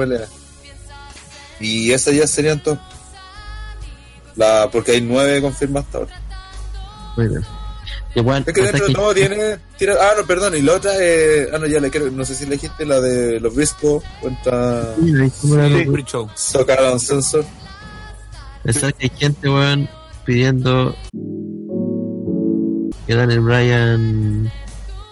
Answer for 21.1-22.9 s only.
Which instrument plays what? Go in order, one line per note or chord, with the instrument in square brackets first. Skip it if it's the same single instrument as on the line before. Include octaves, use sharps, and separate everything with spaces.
[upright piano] G#2 E3 G#3 D4 F#4
A2 F#3 B3 F#4 C#5
F#2 E3 A3 E4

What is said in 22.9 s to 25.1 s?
que Daniel Bryan